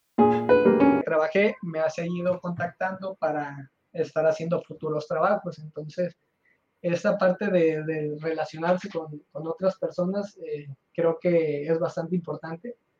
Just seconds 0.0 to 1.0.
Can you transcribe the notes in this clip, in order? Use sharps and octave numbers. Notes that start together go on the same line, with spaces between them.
A#2 G#4
B4
G3 A#3
C#4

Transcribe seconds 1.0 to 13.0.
trabajé me ha seguido contactando para estar haciendo futuros trabajos. Entonces, esta parte de, de relacionarse con, con, otras personas eh, creo que es bastante importante.